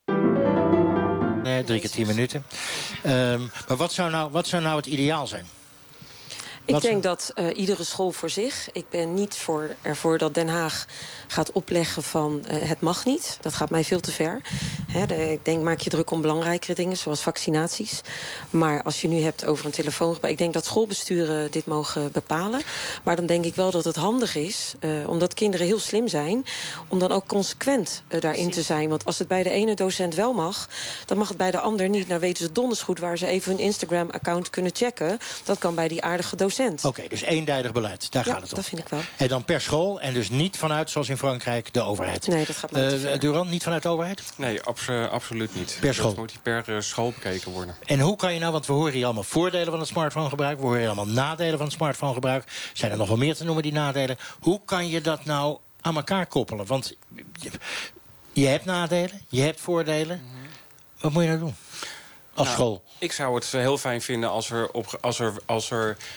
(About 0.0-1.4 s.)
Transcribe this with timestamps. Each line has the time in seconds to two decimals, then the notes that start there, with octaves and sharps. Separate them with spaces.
0.08 E3 G3 G4
0.24 A2 F4
0.36 C#4
0.41 E3 G3 D4
0.56 G2 E4
0.72 F3 E4
0.90 G2
0.96 G4
1.05 F3 F4
1.21 A2 F4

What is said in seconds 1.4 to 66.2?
hebben. Drie keer tien minuten. Um, maar wat zou, nou, wat zou nou het ideaal zijn? Ik denk dat uh, iedere school voor zich. Ik ben niet voor, ervoor dat Den Haag gaat opleggen van uh, het mag niet. Dat gaat mij veel te ver. He, de, ik denk, maak je druk om belangrijkere dingen, zoals vaccinaties. Maar als je nu hebt over een telefoongebruik... ik denk dat schoolbesturen dit mogen bepalen. Maar dan denk ik wel dat het handig is, uh, omdat kinderen heel slim zijn... om dan ook consequent daarin te zijn. Want als het bij de ene docent wel mag, dan mag het bij de ander niet. Nou weten ze donders goed waar ze even hun Instagram-account kunnen checken. Dat kan bij die aardige docent. Oké, okay, dus eendijdig beleid. Daar ja, gaat het om. dat vind ik wel. En dan per school en dus niet vanuit, zoals in Frankrijk, de overheid. Nee, dat gaat niet. Uh, Duran, niet vanuit de overheid? Nee, abs absoluut niet. Per school? Dat moet per uh, school bekeken worden. En hoe kan je nou, want we horen hier allemaal voordelen van het smartphonegebruik... we horen hier allemaal nadelen van het smartphonegebruik. Zijn er nog wel meer te noemen, die nadelen? Hoe kan je dat nou aan elkaar koppelen? Want je, je hebt nadelen, je hebt voordelen. Mm -hmm. Wat moet je nou doen? Als nou, school? Ik zou het heel fijn vinden als er, op, als er, als er